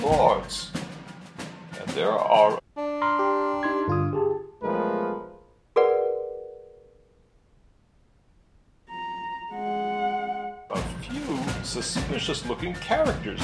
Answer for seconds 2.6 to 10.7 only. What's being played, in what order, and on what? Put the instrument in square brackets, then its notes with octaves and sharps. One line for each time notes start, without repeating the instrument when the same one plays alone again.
[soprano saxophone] D4
[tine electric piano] A#5 C6 F6
[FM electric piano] G4
[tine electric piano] D#4 C6 G#6
[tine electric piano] G2 D#6 [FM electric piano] D3 F4
[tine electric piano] G4 G#4 A5
[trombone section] B1 F3 G#3 A3 A#4 B4
[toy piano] F#4 G#4 A#4 B4 D5 F#5
[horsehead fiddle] A#5
G#3 F#5